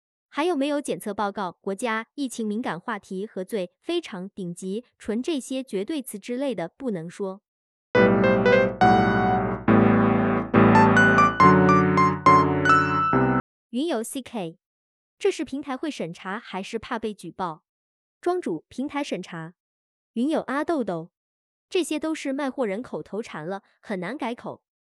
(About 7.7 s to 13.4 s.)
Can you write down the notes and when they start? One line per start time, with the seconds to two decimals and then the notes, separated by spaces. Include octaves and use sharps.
7.95 B1 A2 G3 B4
8.24 C5
8.46 B4
8.52 C5
8.81 B1 A2 G3 F#5
9.67 A1 A2 G3 B3
10.54 A1 A2 G3 B3
10.75 A5
10.97 F#6
11.18 D6
11.40 F#2 D3 F#3 C6
11.69 D6
11.97 C6
12.26 F#2 D3 F#3 C6
12.65 F#6
12.69 E6
13.13 C2 C3 G3 B3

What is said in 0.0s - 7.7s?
还有没有检测报告？国家疫情敏感话题和最非常顶级纯这些绝对词之类的不能说。